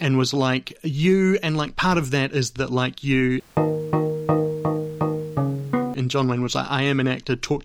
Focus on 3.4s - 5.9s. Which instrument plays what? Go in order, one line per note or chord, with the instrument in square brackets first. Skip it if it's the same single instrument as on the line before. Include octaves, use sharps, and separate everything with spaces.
[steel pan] D#3
D#3
D#3
D#3
D#3
C#3
B3